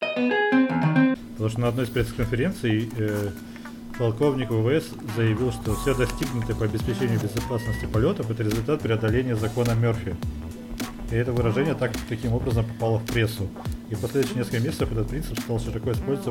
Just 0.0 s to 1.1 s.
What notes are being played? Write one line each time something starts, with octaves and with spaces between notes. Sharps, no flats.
D#5
B3
G#4
C4
E2
D#3
C4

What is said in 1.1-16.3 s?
Потому что на одной из пресс-конференций э, полковник ВВС заявил, что все достигнутое по обеспечению безопасности полетов это результат преодоления закона Мерфи. И это выражение так, таким образом попало в прессу. И в последующие несколько месяцев этот принцип стал широко использоваться